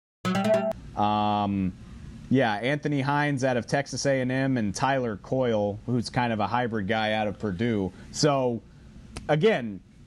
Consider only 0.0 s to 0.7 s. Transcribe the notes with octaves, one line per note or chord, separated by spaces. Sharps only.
F#3
G3
A3
G3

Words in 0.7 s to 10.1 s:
Um, yeah, Anthony Hines out of Texas A&M and Tyler Coyle, who's kind of a hybrid guy out of Purdue. So again,